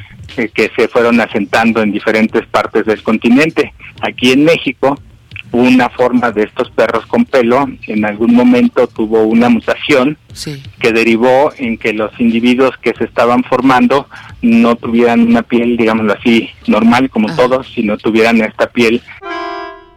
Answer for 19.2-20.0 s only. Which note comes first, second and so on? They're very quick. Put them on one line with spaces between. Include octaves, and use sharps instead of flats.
G4 F4 E4